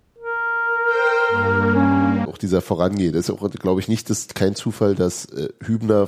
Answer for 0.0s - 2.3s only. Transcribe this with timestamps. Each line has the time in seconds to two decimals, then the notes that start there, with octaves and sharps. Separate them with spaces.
0.18 A#4
0.85 C5 G5
1.28 G2 A#3
1.75 C#4